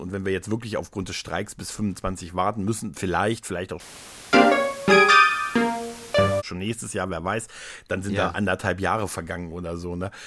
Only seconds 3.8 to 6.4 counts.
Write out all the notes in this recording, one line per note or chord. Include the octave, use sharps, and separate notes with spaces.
A#3 C4 D4 G4 D5 F5
C#5
G3 G#4 D#6 G#6 D7
D6 D#6 F6 G6 A6 D#7
A#3
G2 D5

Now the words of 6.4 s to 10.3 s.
schon nächstes Jahr, wer weiß, dann sind Ja. da anderthalb Jahre vergangen oder so, ne?